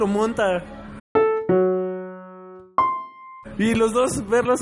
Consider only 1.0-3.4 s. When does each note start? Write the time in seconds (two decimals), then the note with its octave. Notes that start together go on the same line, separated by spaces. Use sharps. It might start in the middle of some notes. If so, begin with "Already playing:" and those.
1.15 A4
1.49 F#3
2.78 C6